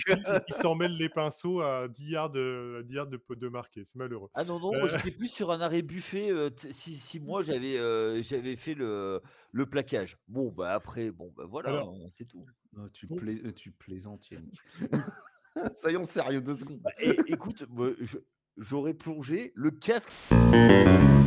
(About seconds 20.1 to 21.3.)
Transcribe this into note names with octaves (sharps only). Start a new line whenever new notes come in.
A#1
A#2
G2
F#2
C#2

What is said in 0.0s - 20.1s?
il, s'en mêle les pinceaux à 10 yards, de, 10 yards de, de marquer. C'est malheureux. Ah non, non, moi j'étais plus sur un arrêt buffet si, si moi j'avais j'avais fait le, le plaquage. Bon, bah après, bon, bah voilà c'est tout. Oh, tu, euh, tu plaisantes, Yannick. Soyons sérieux deux secondes. Bah, écoute, j'aurais plongé le casque